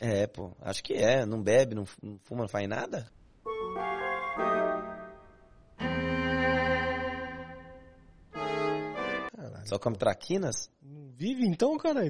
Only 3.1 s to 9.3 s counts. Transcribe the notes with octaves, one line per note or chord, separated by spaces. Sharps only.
A4 C#6
F#3
G4 F5 F#5 G#5 C#6
C5 G#6
F#3 A3 D#4 G4 E5 D#6
E2 C4
D#3 A3 C#4 G#4
C2 B3 C5 D5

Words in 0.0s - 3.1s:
É, pô. Acho que é. Não bebe, não, fuma, não faz nada.